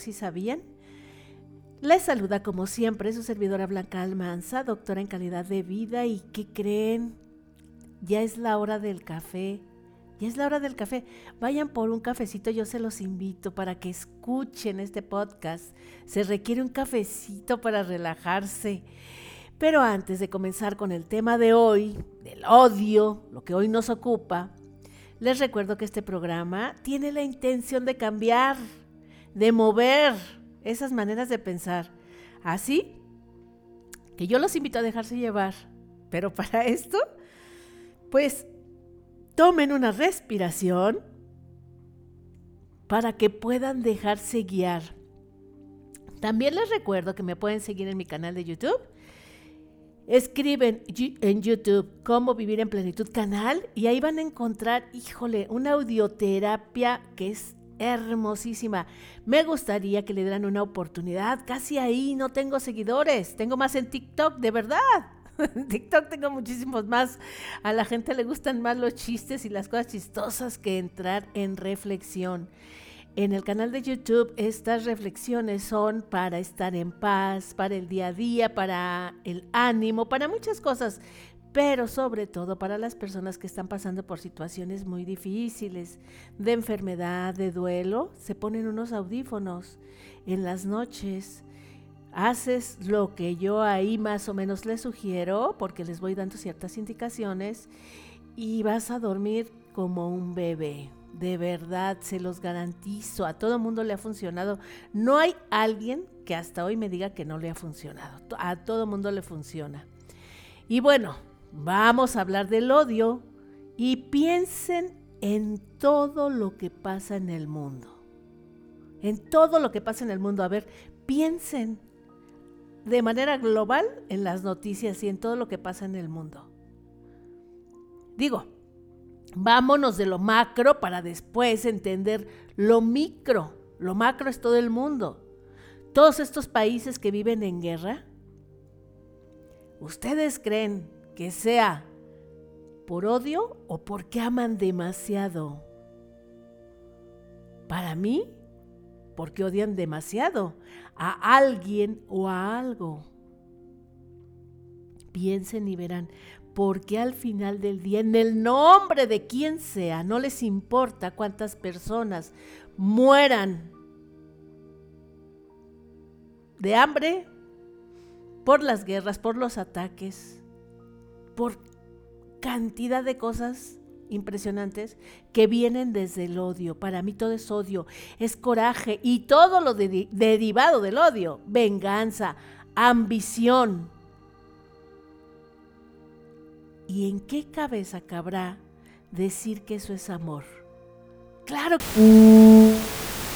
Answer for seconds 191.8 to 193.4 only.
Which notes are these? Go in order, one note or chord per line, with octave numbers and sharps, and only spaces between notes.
A3